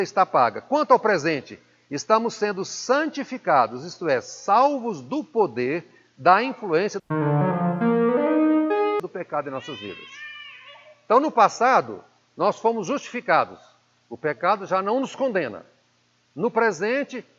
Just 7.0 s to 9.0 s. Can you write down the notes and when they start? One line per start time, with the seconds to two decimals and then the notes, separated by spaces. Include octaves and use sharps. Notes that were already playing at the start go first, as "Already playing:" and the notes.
7.10 D#3
7.21 D3
7.41 F#3
7.51 F3
7.81 A#3
8.09 B3
8.17 D4
8.26 D#4
8.70 G#4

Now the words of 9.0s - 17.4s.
do pecado em nossas vidas. Então, no passado, nós fomos justificados. O pecado já não nos condena. No presente,